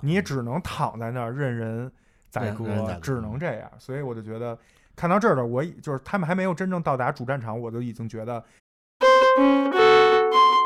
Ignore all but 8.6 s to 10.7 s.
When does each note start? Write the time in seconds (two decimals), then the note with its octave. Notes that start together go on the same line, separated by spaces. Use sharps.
9.02 C5
9.37 C#4
9.74 F#4 A4
10.33 C6